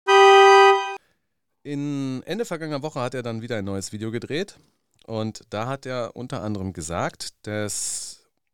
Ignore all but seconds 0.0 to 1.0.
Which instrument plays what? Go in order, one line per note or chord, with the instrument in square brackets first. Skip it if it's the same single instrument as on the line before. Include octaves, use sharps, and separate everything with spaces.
[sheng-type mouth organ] G4 B5 D#6 G6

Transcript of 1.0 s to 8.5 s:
In Ende vergangener Woche hat er dann wieder ein neues Video gedreht und da hat er unter anderem gesagt, dass